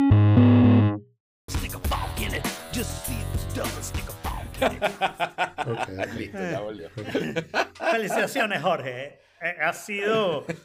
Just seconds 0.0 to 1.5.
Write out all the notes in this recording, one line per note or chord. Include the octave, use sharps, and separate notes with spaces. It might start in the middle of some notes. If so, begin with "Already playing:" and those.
Already playing: C#4
G#2
G#2 B3
G#2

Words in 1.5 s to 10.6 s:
Stick a fork in it. Just see if it's done. Stick a fork in it. Ok, ok. Listo, ya volvió. Felicitaciones, Jorge. Eh, has sido